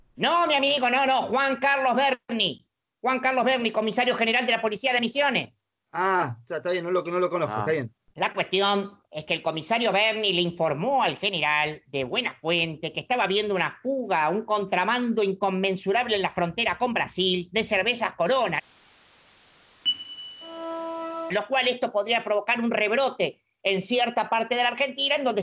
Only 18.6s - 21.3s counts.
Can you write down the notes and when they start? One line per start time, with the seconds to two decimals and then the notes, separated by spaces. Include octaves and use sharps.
19.86 F#7
20.47 E4